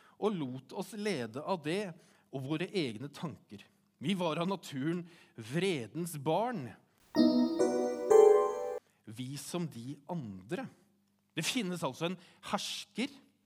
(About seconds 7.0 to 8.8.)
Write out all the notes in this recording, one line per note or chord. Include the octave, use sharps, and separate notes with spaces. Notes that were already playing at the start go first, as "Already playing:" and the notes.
B3 D#4 E4 A#5
F#4 B4 D5
G#4 A4 B4 D5 G5 C6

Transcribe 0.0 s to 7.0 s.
og lot oss lede av det og våre egne tanker. Vi var av naturen vredens barn,